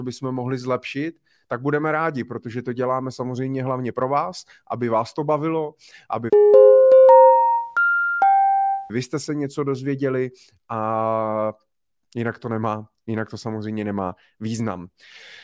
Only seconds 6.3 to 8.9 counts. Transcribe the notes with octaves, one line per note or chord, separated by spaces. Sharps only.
G#4
C5
C5
A#5
F6
G5